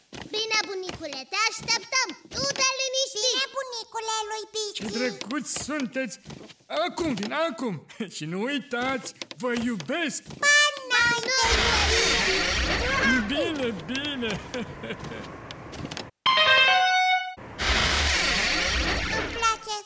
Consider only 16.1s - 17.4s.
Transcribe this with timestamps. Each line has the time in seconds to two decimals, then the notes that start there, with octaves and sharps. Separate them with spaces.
16.27 C6
16.37 D#5
16.47 C5
16.58 C5
16.68 F#5